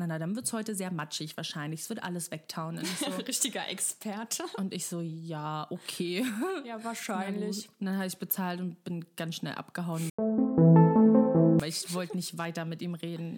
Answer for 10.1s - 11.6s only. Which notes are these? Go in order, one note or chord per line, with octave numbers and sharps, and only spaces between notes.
A3
C4
E3
A4
A3
C4
E3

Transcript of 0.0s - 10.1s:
na, na dann wird es heute sehr matschig wahrscheinlich. Es wird alles wegtauen. So, Richtiger Experte. und ich so ja, okay. Ja, Na wahrscheinlich. Und dann habe ich bezahlt und bin ganz schnell abgehauen,